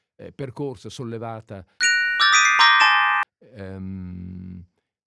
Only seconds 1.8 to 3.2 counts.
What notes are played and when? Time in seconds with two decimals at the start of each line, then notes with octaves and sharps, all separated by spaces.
1.81 F#6 A#6 D7 F7
2.20 D6 E6 G6 A6
2.32 D#6 B6 D7 D#7
2.45 C7
2.59 A#5 C6 D6 E6 G6 A#6
2.80 G#5 A5 C6 A6 D7 E7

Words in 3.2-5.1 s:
ehm,